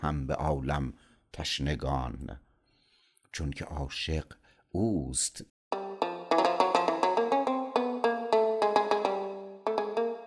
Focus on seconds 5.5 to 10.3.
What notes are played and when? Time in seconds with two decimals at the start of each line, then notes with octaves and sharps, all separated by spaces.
5.72 G3
6.02 F3
6.31 E3
6.38 F#3
6.45 F3
6.60 F#3
6.75 F3
6.88 E3
7.03 F#3
7.17 A#3
7.32 C#4
7.47 C4
7.76 B3
8.04 A#3
8.33 A3
8.62 G#3
8.76 G#3
8.91 G#3
9.05 G3
9.67 A3
9.78 G#3
9.97 A#3